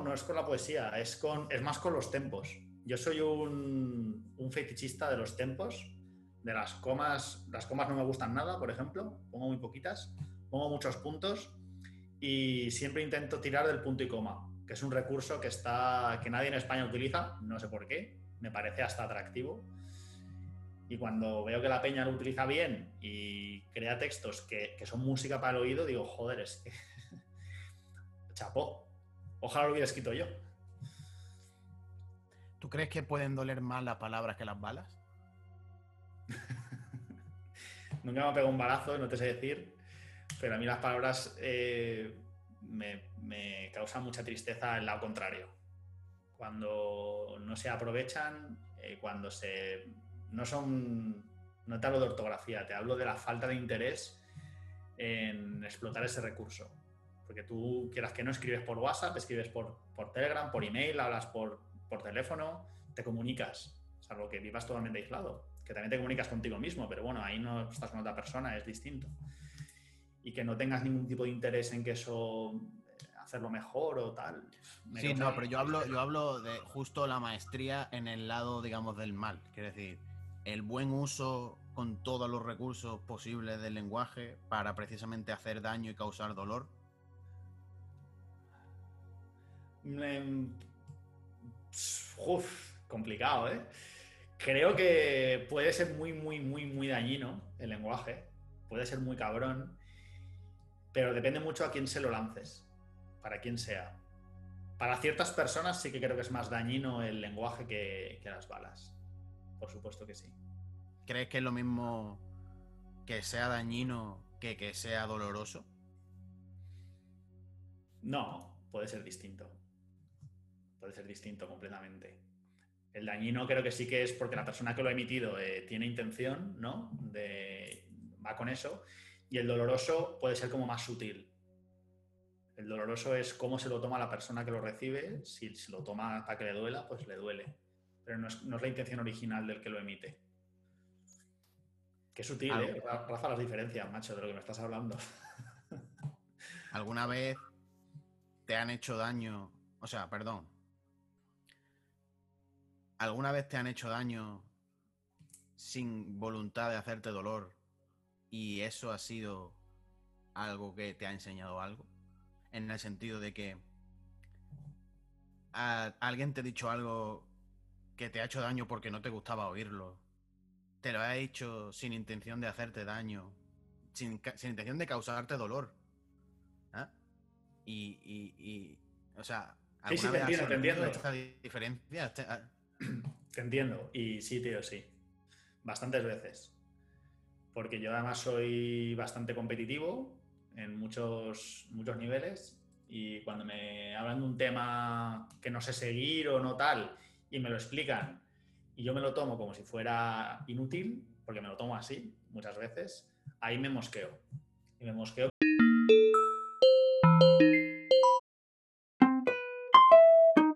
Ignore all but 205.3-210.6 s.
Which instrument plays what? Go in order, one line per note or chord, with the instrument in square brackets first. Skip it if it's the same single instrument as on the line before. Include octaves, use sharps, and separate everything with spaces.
[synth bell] D#4
A#3
A4
E6
C5
E3
C5
D#4
C7
C5
B5
[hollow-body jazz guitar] C4
B4
C6
E5
D#4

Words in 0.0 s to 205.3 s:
no es con la poesía, es, con, es más con los tempos. Yo soy un, un fetichista de los tempos, de las comas. Las comas no me gustan nada, por ejemplo, pongo muy poquitas, pongo muchos puntos y siempre intento tirar del punto y coma, que es un recurso que, está, que nadie en España utiliza, no sé por qué, me parece hasta atractivo. Y cuando veo que la peña lo utiliza bien y crea textos que, son música para el oído, digo, joder, es que... Chapó. Ojalá lo hubiera escrito yo. ¿Tú crees que pueden doler más las palabras que las balas? Nunca me ha pegado un balazo, no te sé decir, pero a mí las palabras eh, me, causan mucha tristeza el lado contrario cuando no se aprovechan, eh, cuando se... No son... No te hablo de ortografía, te hablo de la falta de interés en explotar ese recurso. Porque tú quieras que no escribes por WhatsApp, escribes por, por Telegram, por email, hablas por, por teléfono, te comunicas, salvo que vivas totalmente aislado. Que también te comunicas contigo mismo, pero bueno, ahí no estás con otra persona, es distinto. Y que no tengas ningún tipo de interés en que eso hacerlo mejor o tal. sí, no, pero yo hablo, yo hablo de justo la maestría en el lado, digamos, del mal. Quiero decir, el buen uso con todos los recursos posibles del lenguaje para precisamente hacer daño y causar dolor. Uf, complicado, ¿eh? Creo que puede ser muy, muy, muy, muy dañino el lenguaje. Puede ser muy cabrón. Pero depende mucho a quién se lo lances para quien sea. Para ciertas personas sí que creo que es más dañino el lenguaje que, las balas. Por supuesto que sí. ¿Crees que es lo mismo que sea dañino que que sea doloroso? No, puede ser distinto. Puede ser distinto completamente. El dañino creo que sí que es porque la persona que lo ha emitido eh, tiene intención, ¿no? De, va con eso. Y el doloroso puede ser como más sutil. El doloroso es cómo se lo toma la persona que lo recibe. Si se lo toma para que le duela, pues le duele. Pero no es, la intención original del que lo emite. Qué sutil, ¿eh? Rafa, las diferencias, macho, de lo que me estás hablando. ¿Alguna vez te han hecho daño? O sea, perdón. ¿Alguna vez te han hecho daño sin voluntad de hacerte dolor y eso ha sido algo que te ha enseñado algo? en el sentido de que alguien te ha dicho algo que te ha hecho daño porque no te gustaba oírlo, te lo ha hecho sin intención de hacerte daño, sin, intención de causarte dolor. ¿ah? Y, o sea, sí, sí, te entiendo, te entiendo. Esta diferencia? Te entiendo, y sí, tío, sí. Bastantes veces. Porque yo además soy bastante competitivo en muchos, muchos niveles y cuando me hablan de un tema que no sé seguir o no tal y me lo explican y yo me lo tomo como si fuera inútil, porque me lo tomo así muchas veces, ahí me mosqueo. Y me mosqueo